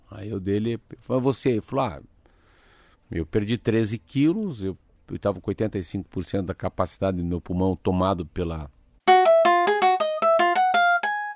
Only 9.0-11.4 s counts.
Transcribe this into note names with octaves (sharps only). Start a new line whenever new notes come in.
F#4
E5
F4
G#4
F#4
D#5
E5
F4
F#5
F5
G#5